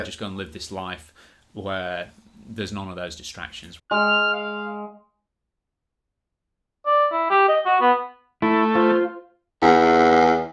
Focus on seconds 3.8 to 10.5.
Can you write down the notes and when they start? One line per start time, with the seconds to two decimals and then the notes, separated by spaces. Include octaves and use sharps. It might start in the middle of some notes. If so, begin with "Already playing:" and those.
3.91 G#3 F6
4.33 F5
6.86 D5
7.12 E4
7.30 G4
7.48 D#5
7.66 F#4
7.80 B3
8.42 A3 E4
8.75 F4 C5
9.62 E2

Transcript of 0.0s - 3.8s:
they just go and live this life where there's none of those distractions.